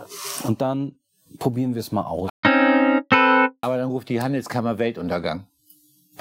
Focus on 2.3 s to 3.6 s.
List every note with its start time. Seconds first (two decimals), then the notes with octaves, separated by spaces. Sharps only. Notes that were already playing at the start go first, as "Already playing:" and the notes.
2.45 C4 C#4 D#4
3.12 C4 A4 B4